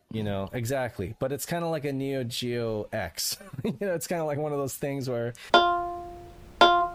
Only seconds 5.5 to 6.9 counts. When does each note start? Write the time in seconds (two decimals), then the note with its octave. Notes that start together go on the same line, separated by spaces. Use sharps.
5.54 F4
6.61 F4